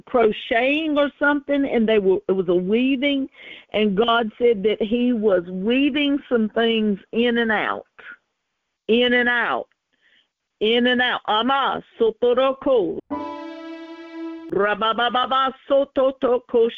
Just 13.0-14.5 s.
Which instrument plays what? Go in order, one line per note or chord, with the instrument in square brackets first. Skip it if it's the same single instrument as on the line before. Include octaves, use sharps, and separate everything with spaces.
[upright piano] D4 B5 [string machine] E4